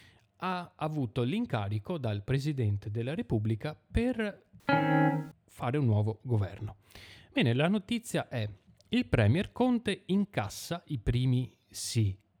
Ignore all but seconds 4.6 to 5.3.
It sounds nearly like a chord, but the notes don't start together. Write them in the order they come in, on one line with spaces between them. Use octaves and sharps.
C#4 D#3 C4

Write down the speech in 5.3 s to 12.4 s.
fare un nuovo governo. Bene, la notizia è il Premier Conte incassa i primi sì.